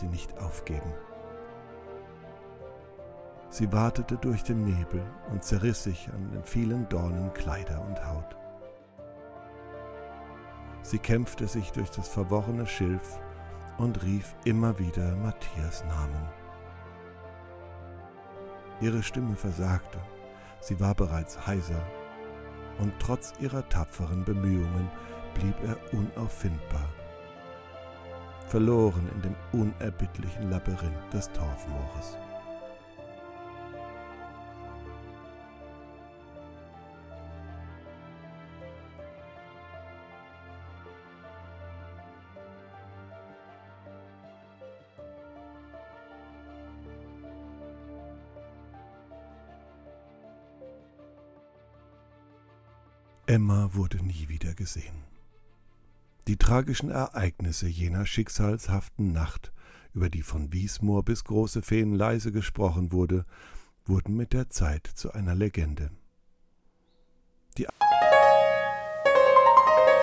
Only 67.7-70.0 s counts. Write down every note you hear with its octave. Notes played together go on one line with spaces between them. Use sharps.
G#5
F5
D#5
C#5
D#5
C#5
C5
C#5
C6
A#5
C6
D#5
C5
C#5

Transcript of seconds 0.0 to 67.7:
sie nicht aufgeben. Sie wartete durch den Nebel und zerriss sich an den vielen Dornen Kleider und Haut. Sie kämpfte sich durch das verworrene Schilf und rief immer wieder Matthias Namen. Ihre Stimme versagte, sie war bereits heiser, und trotz ihrer tapferen Bemühungen blieb er unauffindbar, verloren in dem unerbittlichen Labyrinth des Torfmoores. Emma wurde nie wieder gesehen. Die tragischen Ereignisse jener schicksalshaften Nacht, über die von Wiesmoor bis Große Feen leise gesprochen wurde, wurden mit der Zeit zu einer Legende. Die